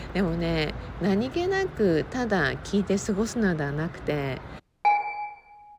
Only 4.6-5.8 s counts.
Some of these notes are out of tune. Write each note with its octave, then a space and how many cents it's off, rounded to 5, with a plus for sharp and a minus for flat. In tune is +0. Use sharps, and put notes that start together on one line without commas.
G#5 -5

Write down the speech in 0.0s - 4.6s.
でもね何気なくただ聞いて過ごすのではなくて